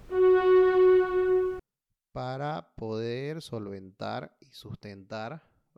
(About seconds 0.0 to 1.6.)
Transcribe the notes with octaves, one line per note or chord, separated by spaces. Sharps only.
F#4